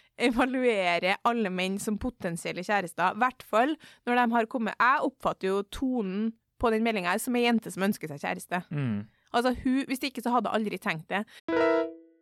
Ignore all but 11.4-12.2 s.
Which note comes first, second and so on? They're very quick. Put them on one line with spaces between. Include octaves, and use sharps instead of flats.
E4 B4 A#4 E5